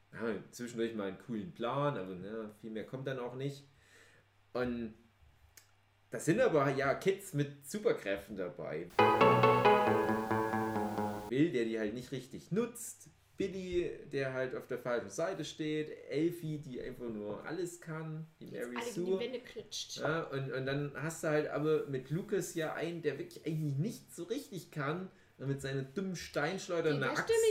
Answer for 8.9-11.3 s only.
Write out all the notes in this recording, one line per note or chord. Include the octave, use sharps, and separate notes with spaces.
A2 G#4 B4
B1 A4 C#5
B3 A4 C#5
G#3 G#4 B4
A2
A2
A2
A2
G#2
G#2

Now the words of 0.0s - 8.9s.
Haben zwischendurch mal einen coolen Plan, aber ne, viel mehr kommt dann auch nicht. Und das sind aber ja Kids mit Superkräften dabei.